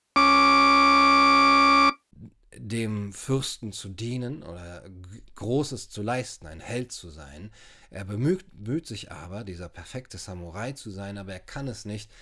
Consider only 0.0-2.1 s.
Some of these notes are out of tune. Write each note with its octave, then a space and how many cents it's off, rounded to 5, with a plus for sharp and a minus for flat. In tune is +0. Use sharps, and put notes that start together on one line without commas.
C#4 +0 D6 +0